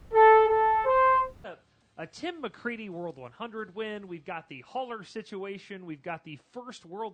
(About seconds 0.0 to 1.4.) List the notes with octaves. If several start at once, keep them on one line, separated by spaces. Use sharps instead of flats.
A4
A4
C5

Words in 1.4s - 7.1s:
a, a Tim McCreadie World 100 win. We've got the Haller situation. We've got the first World